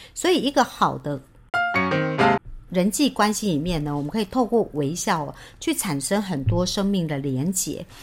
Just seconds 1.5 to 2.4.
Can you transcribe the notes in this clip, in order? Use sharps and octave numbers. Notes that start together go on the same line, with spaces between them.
F5 F6
F#2 C#4 C#7
D#3 C4
D#2 C3 G#3 F5 A5